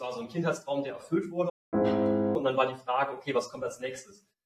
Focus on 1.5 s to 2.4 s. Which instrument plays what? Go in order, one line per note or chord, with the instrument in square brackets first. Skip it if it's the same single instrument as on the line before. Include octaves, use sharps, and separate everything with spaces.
[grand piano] G#2 G#3 C4 E4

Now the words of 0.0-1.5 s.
war so ein Kindheitstraum, der erfüllt wurde.